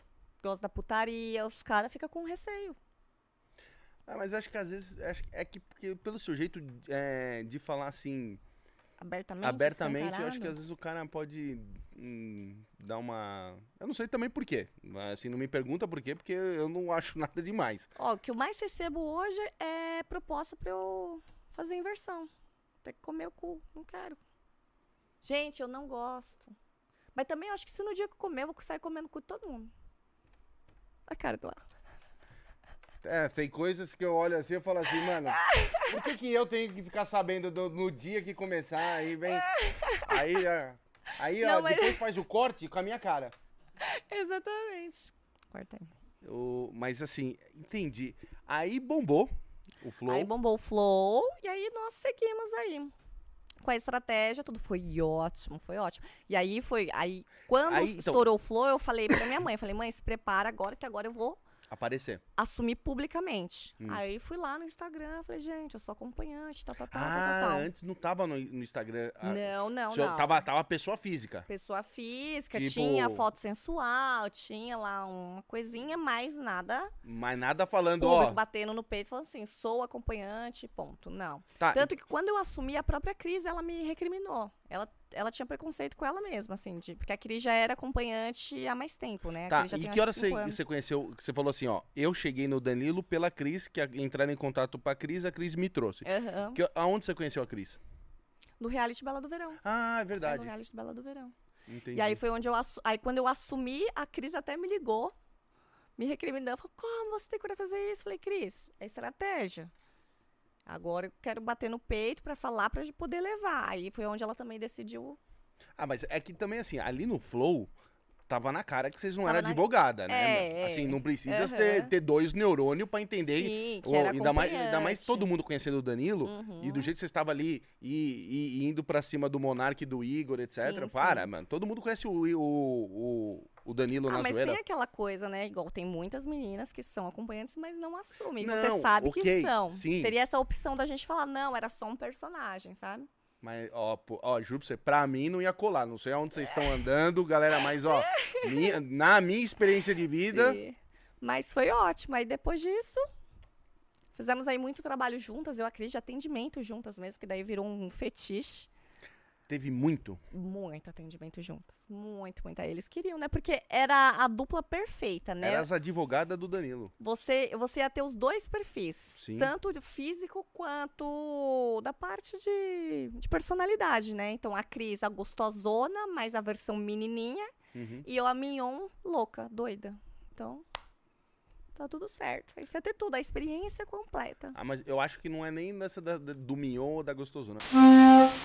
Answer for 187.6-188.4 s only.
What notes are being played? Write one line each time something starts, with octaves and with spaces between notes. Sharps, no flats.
C4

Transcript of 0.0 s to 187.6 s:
gosto da putaria, os caras ficam com receio. Ah, mas acho que às vezes acho é que porque pelo seu jeito é, de falar assim Abertamente. abertamente, acho que às vezes o cara pode hum, dar uma. Eu não sei também por quê. Assim, não me pergunta por quê, porque eu não acho nada demais. Ó, o que eu mais recebo hoje é proposta pra eu fazer inversão. Ter que comer o cu. Não quero. Gente, eu não gosto. Mas também eu acho que se no dia que eu comer, eu vou sair comendo o cu de todo mundo. A cara do ar. É, tem coisas que eu olho assim e falo assim, mano, por que, que eu tenho que ficar sabendo do- no dia que começar? Aí vem. Aí, aí Não, ó, mas- depois faz o corte com a minha cara. Exatamente. Corta aí. O- mas assim, entendi. Aí bombou o Flow. Aí bombou o flow e aí nós seguimos aí. Com a estratégia, tudo foi ótimo, foi ótimo. E aí foi. Aí, quando Aí, então- estourou o flow, eu falei pra minha mãe, eu falei, mãe, se prepara agora, que agora eu vou Aparecer. assumir publicamente. Hum. Aí fui lá no Instagram, falei, gente, eu sou acompanhante, tal, tal, tal, Ah, tal, tal, tal. antes não tava no, no Instagram. ah, Não, não, não. Tava, tava pessoa física. Pessoa física, Tipo- tinha foto sensual, tinha lá uma coisinha, mas nada Mas nada falando, público ó. batendo no peito, falando assim, sou acompanhante, ponto. Não. Tá, Tanto que quando eu assumi a própria Cris, ela me recriminou. Ela, ela tinha preconceito com ela mesma, assim, de, porque a Cris já era acompanhante há mais tempo, né? Tá, e que hora você, você conheceu? que Você falou assim, ó. Eu cheguei no Danilo pela Cris, que a- entraram em contato com a Cris, a Cris me trouxe. Aham. Que, aonde você conheceu a Cris? No reality Bela do Verão. Ah, é É, verdade. no reality Bela do Verão. Entendi. E aí foi onde eu aí quando eu assumi, a Cris até me ligou, me recriminando, falou: "Como você tem coragem de fazer isso?" Falei: "Cris, é estratégia. Agora eu quero bater no peito pra falar pra gente poder levar". Aí foi onde ela também decidiu. Ah, mas é que também, assim, ali no Flow, tava na cara que vocês não eram na- advogada, né? É? Assim, não precisa ter, ter dois neurônios pra entender. Sim, que era ainda, mais, ainda mais todo mundo conhecendo o Danilo. Uhum. E do jeito que você estava ali e, e indo pra cima do Monark, do Igor, etc. Sim, para, sim. mano. Todo mundo conhece o, o, o- o Danilo Ah, na mas zoeira? tem aquela coisa, né? Igual tem muitas meninas que são acompanhantes, mas não assumem. Não, você sabe ok, que são. sim. Teria essa opção da gente falar, não, era só um personagem, sabe? Mas, ó, pô, ó, juro pra você, pra mim não ia colar. Não sei aonde vocês estão andando, galera, mas, ó, minha- na minha experiência de vida. Sim. Mas foi ótimo. Aí depois disso, fizemos aí muito trabalho juntas, eu acredito, de atendimento juntas mesmo, que daí virou um fetiche. Teve muito. Muito atendimento juntas. Muito, muito. Eles queriam, né? Porque era a dupla perfeita, né? Era as advogadas do Danilo. Você, você ia ter os dois perfis. Sim. Tanto físico quanto da parte de, de personalidade, né? Então, a Cris, a gostosona, mais a versão menininha. Uhum. E eu, a Mignon, louca, doida. Então, tá tudo certo. Aí você ia ter tudo, a experiência completa. Ah, mas eu acho que não é nem dessa da- do Mignon ou da Gostosona.